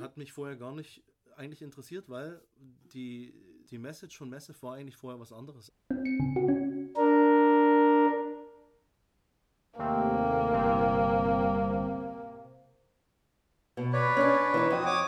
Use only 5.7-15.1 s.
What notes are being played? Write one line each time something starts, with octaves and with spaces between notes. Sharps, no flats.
C4
C#7
C#3
F#4
C#4
D4 A#4
D#2 C3 A3 A#3 C4
G1 C2 C4
B2
B4 C#5 D5
C#4 D4
E3 D#4
F2 C4 F#4 D#6
C#5 D6 D#6